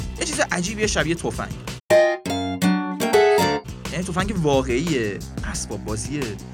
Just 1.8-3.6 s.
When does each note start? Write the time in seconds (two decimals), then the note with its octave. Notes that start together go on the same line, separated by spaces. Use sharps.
1.90 F4 D#5 G5 G#5
2.26 F#2 F5
2.62 F#3 D4
3.00 A3 A#3 G5
3.13 G#4 A4 E5 F#5
3.38 D2 D3 D5 F5 A#5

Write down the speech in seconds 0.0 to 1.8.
یه چیز عجیبیه شبیه تفنگ.